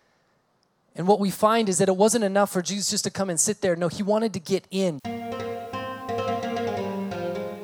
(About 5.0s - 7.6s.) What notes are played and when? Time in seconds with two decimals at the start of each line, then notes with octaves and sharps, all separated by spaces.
5.05 A#3
5.32 C4
5.40 A#3
5.73 C4
6.09 A#3
6.18 C4
6.28 A#3
6.43 A#3
6.56 A#3
6.67 G#3
6.77 G3
7.11 F3
7.35 G#3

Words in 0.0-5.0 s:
And what we find is that it wasn't enough for Jesus just to come and sit there. No, he wanted to get in.